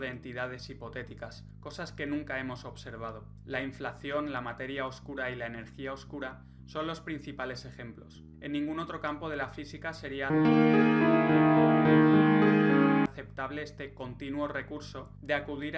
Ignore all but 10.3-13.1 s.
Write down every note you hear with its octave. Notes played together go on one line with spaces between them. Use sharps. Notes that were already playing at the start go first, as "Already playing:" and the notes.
Already playing: D#3
A#3
G#4
E4
D#3
A#3
D#3
G#3
G#4
C#4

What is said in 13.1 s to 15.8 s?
aceptable este continuo recurso de acudir